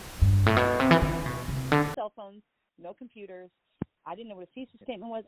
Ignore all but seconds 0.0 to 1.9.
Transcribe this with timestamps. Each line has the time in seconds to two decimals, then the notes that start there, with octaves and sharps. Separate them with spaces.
0.22 G2
0.46 A2
0.56 B2
0.80 C3
0.91 E3
1.02 D3
1.26 B2
1.48 C3
1.72 D3